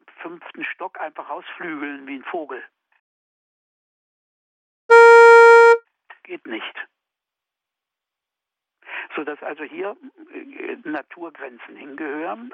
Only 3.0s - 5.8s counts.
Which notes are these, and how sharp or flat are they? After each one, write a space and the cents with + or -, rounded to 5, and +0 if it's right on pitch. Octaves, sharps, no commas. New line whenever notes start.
A#4 -5